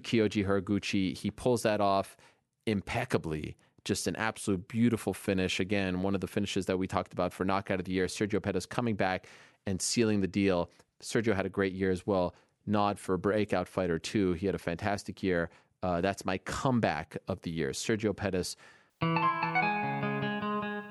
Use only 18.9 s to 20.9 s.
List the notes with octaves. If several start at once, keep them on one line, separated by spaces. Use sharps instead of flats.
E3
A5
E4 C6
E3 A5
F#5
G#3 G#5
C#3
G#3
G#3
G#3
G#3